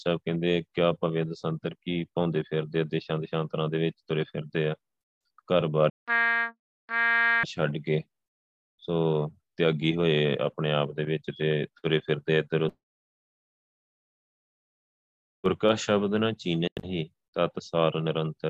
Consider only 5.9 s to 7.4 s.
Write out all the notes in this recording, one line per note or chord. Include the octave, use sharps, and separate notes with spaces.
A#3
A#3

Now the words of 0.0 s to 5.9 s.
ਸਾਹਿਬ ਕਹਿੰਦੇ ਕਿਆ ਭਵੇ ਦਸੰਤਰ ਕੀ ਪਾਉਂਦੇ ਫਿਰਦੇ ਦੇਸ਼ਾਂ ਦੇਸ਼ਾਂਤਰਾਂ ਦੇ ਵਿੱਚ ਤੁਰੇ ਫਿਰਦੇ ਆ ਘਰ-ਬਾਰ